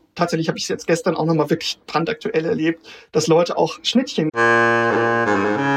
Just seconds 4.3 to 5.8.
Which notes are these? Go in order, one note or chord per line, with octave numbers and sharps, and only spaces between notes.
A#2
G#2
A#2
G#2
G2
G#2
C#3